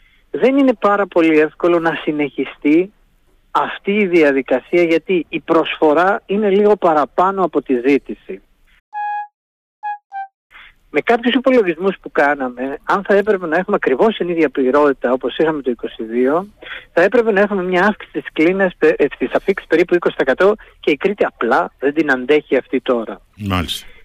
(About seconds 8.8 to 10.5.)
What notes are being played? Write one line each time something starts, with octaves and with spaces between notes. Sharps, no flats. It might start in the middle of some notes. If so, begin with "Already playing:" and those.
G#5
G#5
G5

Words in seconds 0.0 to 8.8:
δεν είναι πάρα πολύ εύκολο να συνεχιστεί αυτή η διαδικασία γιατί η προσφορά είναι λίγο παραπάνω από τη ζήτηση.